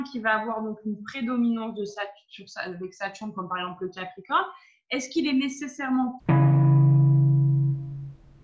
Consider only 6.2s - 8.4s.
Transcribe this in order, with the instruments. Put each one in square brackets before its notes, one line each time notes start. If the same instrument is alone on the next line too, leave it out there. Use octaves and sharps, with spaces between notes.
[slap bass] C#3 E3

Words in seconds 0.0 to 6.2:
qui va avoir donc une prédominance de Saturne, avec Saturne, comme par exemple le Capricorne, est-ce qu'il est nécessairement